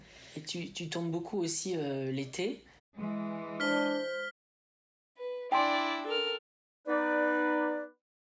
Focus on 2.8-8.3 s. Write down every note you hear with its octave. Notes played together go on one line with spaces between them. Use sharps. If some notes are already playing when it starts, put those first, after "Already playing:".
E3 G#3
D4 C5 F6 B6 G7
B4
D4 E4 D5 G5 G#5 C6
A4 A#4 F6
B3 D#4 B4 D5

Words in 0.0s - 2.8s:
Et tu, tu, tournes beaucoup aussi l'été.